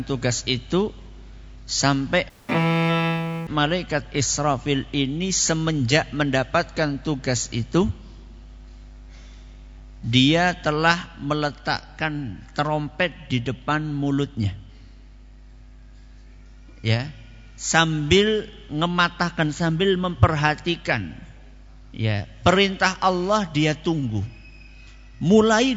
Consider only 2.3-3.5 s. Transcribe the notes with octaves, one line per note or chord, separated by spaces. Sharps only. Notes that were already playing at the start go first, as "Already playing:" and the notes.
E3